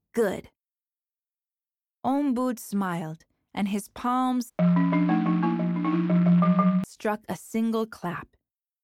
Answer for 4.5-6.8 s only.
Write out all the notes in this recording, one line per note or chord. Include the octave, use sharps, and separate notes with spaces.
F3
C#4
F3 D4
A3 D#4
F3 D#4
A#3 E4
F3
D4
D#4
F3 E4
F3
F3
F#3
F#3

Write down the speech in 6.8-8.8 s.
struck a single clap.